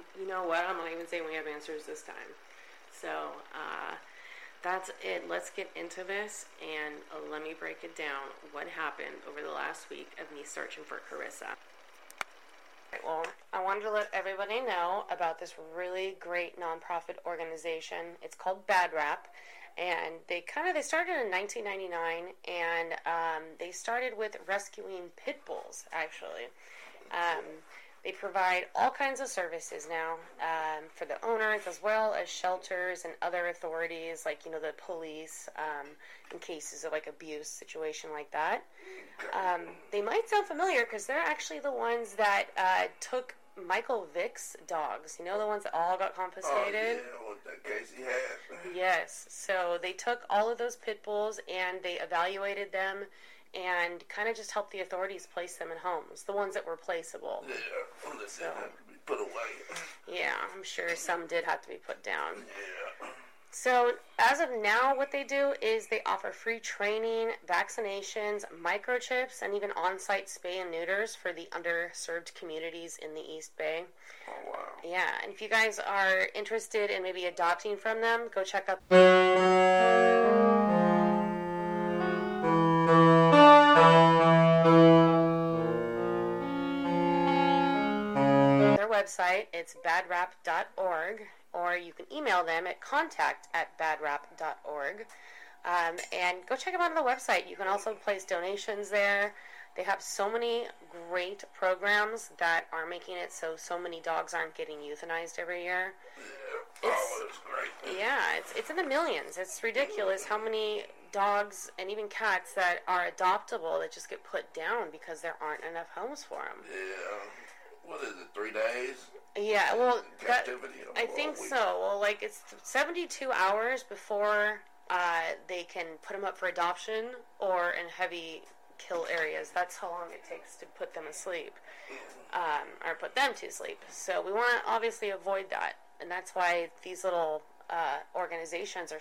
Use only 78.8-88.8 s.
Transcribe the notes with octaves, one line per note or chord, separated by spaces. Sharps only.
F#3
F#3
A#3
G#3
F3
F3
G#3
F#4
E3
E3
D4
E3
E3
E3
E3
A#2
F3
C#4
F3
C#4
G#3
C#3
G#3